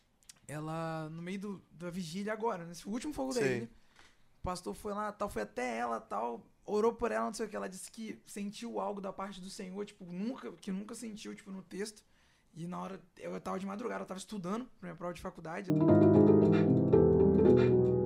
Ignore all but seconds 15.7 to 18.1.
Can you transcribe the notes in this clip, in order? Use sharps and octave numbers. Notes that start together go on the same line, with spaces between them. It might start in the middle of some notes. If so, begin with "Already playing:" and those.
Already playing: D#3 G3 D4 E4
E4
G#2 D#4 F4
E4 F#4
G#2 F#4 G#4
G4 A4
E3
C3
E2 G4 A4
G3
A4
B2 F#4 G#4
F#3